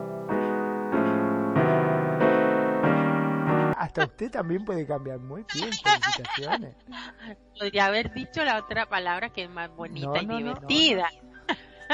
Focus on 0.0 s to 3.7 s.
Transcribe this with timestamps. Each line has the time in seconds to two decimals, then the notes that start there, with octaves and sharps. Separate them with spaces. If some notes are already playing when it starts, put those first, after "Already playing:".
Already playing: C3 E3 G3
0.29 G#3 B3 D#4 F#4
0.92 A2 F3 G#3 C#4
1.56 C3 D#3 F#3 B3 E4
2.20 A3 C4 D#4 F#4 B4
2.83 D#3 G3 A#3 C#4
3.47 D#3 F#3 A#3 D4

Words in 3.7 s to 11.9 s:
Hasta usted también puede cambiar. Muy bien, felicitaciones. Podría haber dicho la otra palabra que es más bonita y divertida.